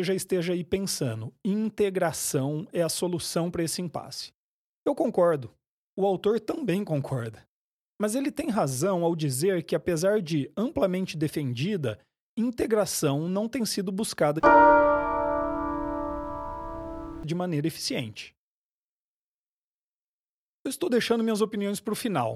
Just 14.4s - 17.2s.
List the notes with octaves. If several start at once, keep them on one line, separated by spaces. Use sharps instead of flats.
D4 E4 A#4